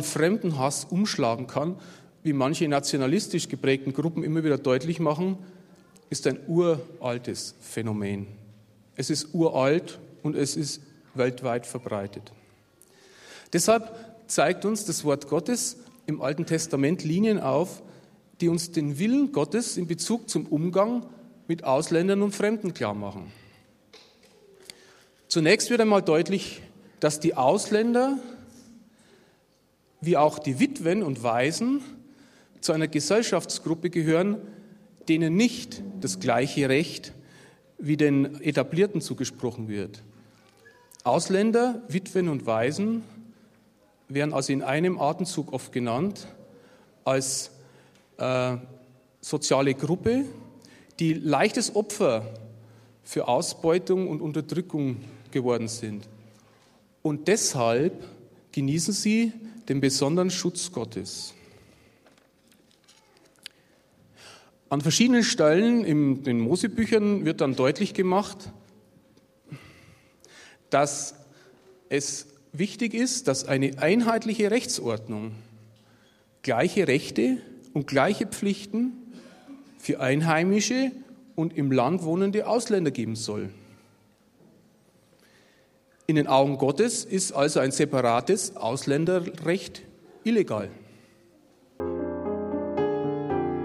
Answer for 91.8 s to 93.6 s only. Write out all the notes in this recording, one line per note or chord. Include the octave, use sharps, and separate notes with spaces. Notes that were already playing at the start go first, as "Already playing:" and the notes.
Already playing: F2 G#4 C5
D4
G#3 G#4
D4
D3 G#4
D3
F2 G4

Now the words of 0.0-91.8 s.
Fremdenhass umschlagen kann, wie manche nationalistisch geprägten Gruppen immer wieder deutlich machen, ist ein uraltes Phänomen. Es ist uralt und es ist weltweit verbreitet. Deshalb zeigt uns das Wort Gottes im Alten Testament Linien auf, die uns den Willen Gottes in Bezug zum Umgang mit Ausländern und Fremden klar machen. Zunächst wird einmal deutlich, dass die Ausländer wie auch die Witwen und Waisen zu einer Gesellschaftsgruppe gehören, denen nicht das gleiche Recht wie den Etablierten zugesprochen wird. Ausländer, Witwen und Waisen werden also in einem Atemzug oft genannt als äh, soziale Gruppe, die leichtes Opfer für Ausbeutung und Unterdrückung geworden sind. Und deshalb genießen sie den besonderen Schutz Gottes. An verschiedenen Stellen in den Mosebüchern wird dann deutlich gemacht, dass es wichtig ist, dass eine einheitliche Rechtsordnung gleiche Rechte und gleiche Pflichten für Einheimische und im Land wohnende Ausländer geben soll. In den Augen Gottes ist also ein separates Ausländerrecht illegal.